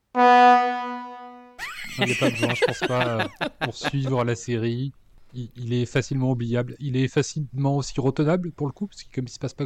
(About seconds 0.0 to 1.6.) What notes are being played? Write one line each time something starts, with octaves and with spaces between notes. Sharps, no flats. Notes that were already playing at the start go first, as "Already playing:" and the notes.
B3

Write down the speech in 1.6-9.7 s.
Il n'y a pas besoin, je pense pas, euh, pour suivre la série. Il, il est facilement oubliable. Il est facilement aussi retenable pour le coup, parce que comme il se passe pas